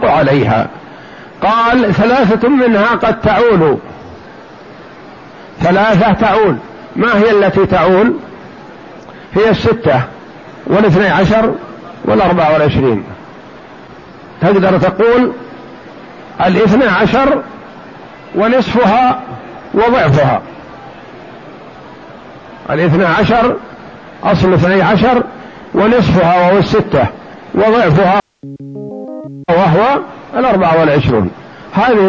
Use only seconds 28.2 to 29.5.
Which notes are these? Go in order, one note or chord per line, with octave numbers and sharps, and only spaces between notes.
C#3
C#3
G#3
C4
D#4
C#3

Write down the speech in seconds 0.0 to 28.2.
عليها. قال ثلاثة منها قد تعول. ثلاثة تعول. ما هي التي تعول؟ هي الستة والاثني عشر والأربعة والعشرين. تقدر تقول الاثنى عشر ونصفها وضعفها. الاثنى عشر أصل الاثني عشر ونصفها وهو الستة وضعفها